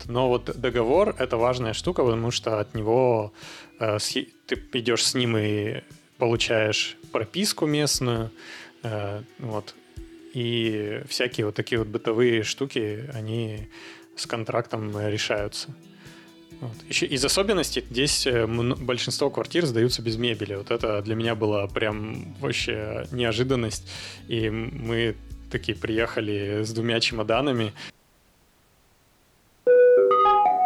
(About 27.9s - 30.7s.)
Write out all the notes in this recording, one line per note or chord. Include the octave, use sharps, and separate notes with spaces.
B4
G4
D#6
G#5
F#5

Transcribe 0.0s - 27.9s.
Но вот договор— это важная штука, потому что от него э, ты идешь с ним и получаешь прописку местную, э, вот, и всякие вот такие вот бытовые штуки, они с контрактом решаются. Вот. Еще из особенностей здесь э, большинство квартир сдаются без мебели. Вот это для меня была прям вообще неожиданность. И мы такие приехали с двумя чемоданами,